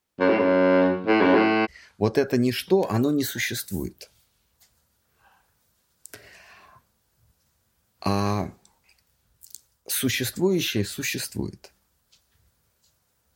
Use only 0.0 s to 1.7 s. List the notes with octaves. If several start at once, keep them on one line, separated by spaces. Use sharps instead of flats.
F#2
A2
F#2
A2
F#2
A2